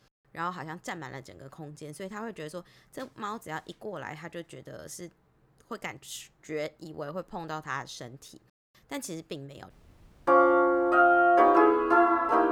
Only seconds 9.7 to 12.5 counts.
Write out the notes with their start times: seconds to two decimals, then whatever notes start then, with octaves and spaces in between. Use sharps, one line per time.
10.27 F3 C#4 D6
10.92 D#5 F5 G5
11.37 B3 D#4 G4 C#5
11.55 E4 G#4
11.90 E4 A4
12.29 A3 A#3 D#4 G4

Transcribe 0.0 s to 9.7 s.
然后好像占满了整个空间，所以他会觉得说，这猫只要一过来，他就觉得是会感觉以为会碰到它的身体，但其实并没有。